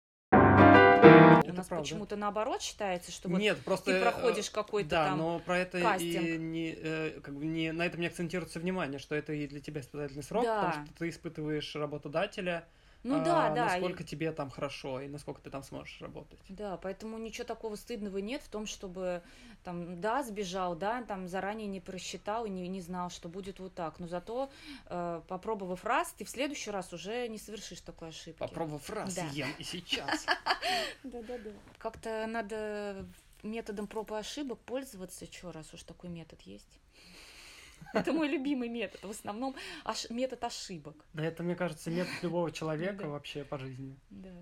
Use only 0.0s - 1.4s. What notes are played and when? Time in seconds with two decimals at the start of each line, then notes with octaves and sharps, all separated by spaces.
0.32 G1 D2 C3
0.58 G3 C#4 D#4 F4
0.74 G4 B4 F5
1.02 D#3 E3 G3 A#3